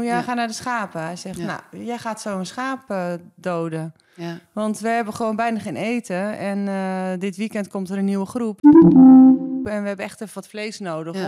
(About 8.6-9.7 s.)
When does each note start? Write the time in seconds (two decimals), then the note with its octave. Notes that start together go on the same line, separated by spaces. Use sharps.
8.64 D4
8.74 E4
8.83 F3
8.93 C4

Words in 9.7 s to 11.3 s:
En we hebben echt even wat vlees nodig.